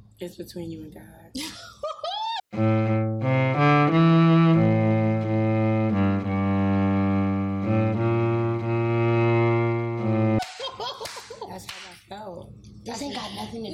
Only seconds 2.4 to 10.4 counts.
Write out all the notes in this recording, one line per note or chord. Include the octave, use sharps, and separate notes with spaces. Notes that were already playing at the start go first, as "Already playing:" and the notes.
A2
C3
D3
E3
A2
A2
G2
G2
A2
A#2
A#2
A2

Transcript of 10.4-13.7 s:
That's how I felt. This ain't got nothing to do.